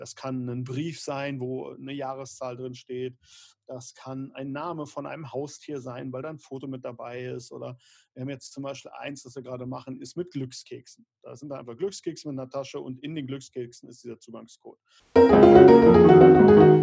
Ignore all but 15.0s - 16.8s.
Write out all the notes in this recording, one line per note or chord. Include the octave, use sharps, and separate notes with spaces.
C4 A#4
C#2 G#4
F4
C#3 F#4
A#3 A#4
F2 A#4
G#4
D#3 F#4
C4 F#4
G#2 F#4
G#4
D#3 F#4